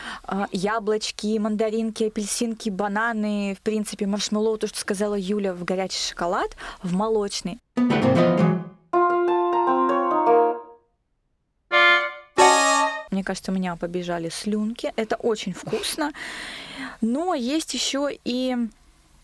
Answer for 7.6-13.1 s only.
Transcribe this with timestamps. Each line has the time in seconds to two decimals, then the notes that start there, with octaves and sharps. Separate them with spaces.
7.77 B3
7.90 D3 G3 A3 E4 B4 F#5
8.02 G#2 C3 A#3 C4
8.15 E3 F3 B3 F4 D#5
8.37 E3 F#3 G#3
8.93 F4
9.10 F5
9.28 A5
9.53 A#5
9.67 C4
9.89 C#5
10.11 D#4
10.26 A#3
11.72 F4 D5 F#5
12.38 C#4 F#4 D5 D#5 F#5 G#5 A5 D6